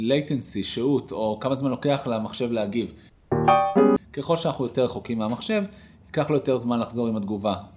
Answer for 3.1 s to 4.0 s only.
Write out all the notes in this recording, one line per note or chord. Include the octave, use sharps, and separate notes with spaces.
D#2 A#2
D5 G5 C#6 D#6
G3 G#3 B3 C#4 G#4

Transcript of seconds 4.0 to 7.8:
ככל שאנחנו יותר רחוקים מהמחשב, ייקח לו יותר זמן לחזור עם התגובה.